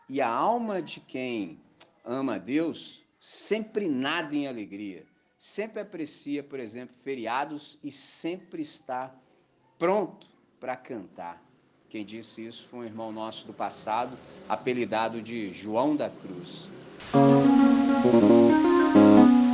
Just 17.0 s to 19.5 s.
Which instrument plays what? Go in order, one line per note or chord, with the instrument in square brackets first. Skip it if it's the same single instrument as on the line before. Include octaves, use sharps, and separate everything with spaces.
[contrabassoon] C#3 [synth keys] A#3
[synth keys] B3
C#4
C#4
C#4
C#4
[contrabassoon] B2
A#2
G#2
A#2
[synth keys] D#4
F4
D#4
[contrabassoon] G#2 [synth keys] C#4
[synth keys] B3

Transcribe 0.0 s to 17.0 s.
E a alma de quem ama Deus sempre nada em alegria, sempre aprecia, por exemplo, feriados e sempre está pronto para cantar. Quem disse isso foi um irmão nosso do passado, apelidado de João da Cruz.